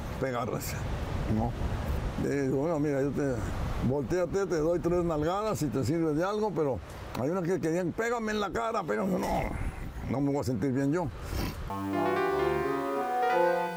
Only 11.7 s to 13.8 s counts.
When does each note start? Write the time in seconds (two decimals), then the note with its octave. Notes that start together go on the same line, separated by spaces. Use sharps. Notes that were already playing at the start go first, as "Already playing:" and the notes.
Already playing: G2
11.93 E3 F4
12.06 F#4
12.16 G4
12.27 D2
12.39 F4
12.61 C#3
12.96 B3
13.23 A#4
13.30 F3 B4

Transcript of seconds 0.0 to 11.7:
pegarles. ¿no? Bueno, mira, yo te volteate, te doy tres nalgadas si te sirve de algo, pero hay unas que querían, pégame en la cara, pégame. No, no me voy a sentir bien yo.